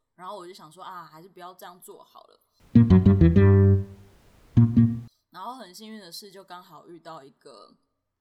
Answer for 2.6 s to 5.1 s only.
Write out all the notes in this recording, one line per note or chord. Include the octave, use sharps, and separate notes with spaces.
A#2 A#3
F#2 F#3
G2 G3
E2 E3
G2 G3
A#2 A#3
A#2 A#3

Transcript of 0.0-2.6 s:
然后我就想说啊，还是不要这样做好了。